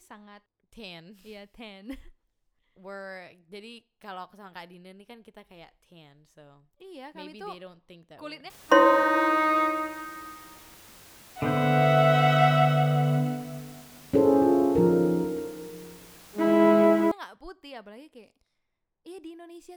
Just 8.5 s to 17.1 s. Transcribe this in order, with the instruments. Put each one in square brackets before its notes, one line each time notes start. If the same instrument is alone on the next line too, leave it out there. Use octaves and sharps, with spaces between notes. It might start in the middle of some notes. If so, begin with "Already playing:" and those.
[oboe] D#4 [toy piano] E4 C#5 C6
[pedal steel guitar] D3 B3 C5 [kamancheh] E5 F#5
[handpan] C#4 E4 G#4 A4 C5
F4
F3 D#4 A#4
[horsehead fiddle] G#3 E4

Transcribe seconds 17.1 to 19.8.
nggak putih apalagi kayak iya di Indonesia